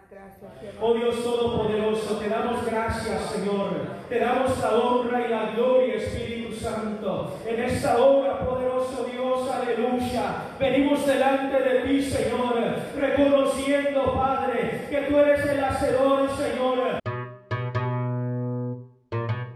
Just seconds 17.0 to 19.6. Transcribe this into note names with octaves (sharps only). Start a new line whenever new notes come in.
B2
B2
B2
A#2
B2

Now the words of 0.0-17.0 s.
Oh Dios Todopoderoso, te damos gracias, Señor. Te damos la honra y la gloria, Espíritu Santo. En esta hora, poderoso Dios, aleluya. Venimos delante de ti, Señor, reconociendo, Padre, que tú eres el hacedor, Señor,